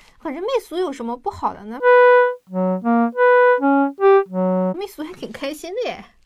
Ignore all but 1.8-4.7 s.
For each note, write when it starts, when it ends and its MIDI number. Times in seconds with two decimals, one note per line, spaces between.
1.83 2.30 71
2.50 2.75 54
2.84 3.06 58
3.15 3.54 71
3.61 3.85 61
4.01 4.18 67
4.29 4.71 54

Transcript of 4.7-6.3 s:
媚俗还挺开心的耶。